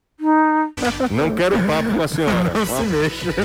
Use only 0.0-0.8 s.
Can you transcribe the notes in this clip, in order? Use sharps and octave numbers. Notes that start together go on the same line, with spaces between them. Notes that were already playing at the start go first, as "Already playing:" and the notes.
D#4